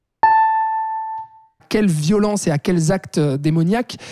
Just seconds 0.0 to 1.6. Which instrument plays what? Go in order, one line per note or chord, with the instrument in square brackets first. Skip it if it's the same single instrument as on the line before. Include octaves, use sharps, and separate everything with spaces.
[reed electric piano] A5